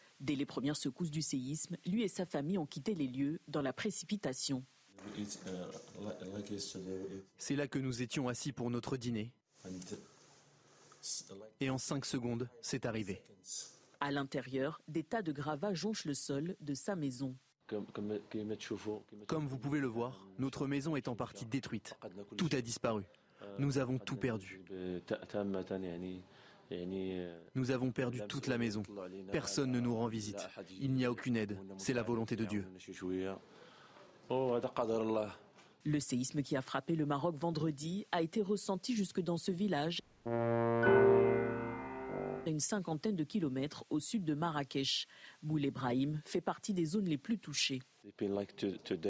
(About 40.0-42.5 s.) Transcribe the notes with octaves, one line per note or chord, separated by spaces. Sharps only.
A#2
C2 C3 F#6
G1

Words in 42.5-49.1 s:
à une cinquantaine de kilomètres au sud de Marrakech. Boul Ebrahim fait partie des zones les plus touchées.